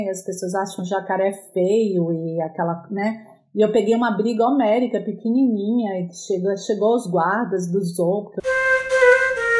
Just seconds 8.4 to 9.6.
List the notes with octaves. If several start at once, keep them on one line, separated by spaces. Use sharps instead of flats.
C5
C5
B4
C5
A#4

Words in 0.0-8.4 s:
E as pessoas acham jacaré feio e aquela, né? E eu peguei uma briga homérica pequenininha e chegou, chegou aos guardas do zoo, porque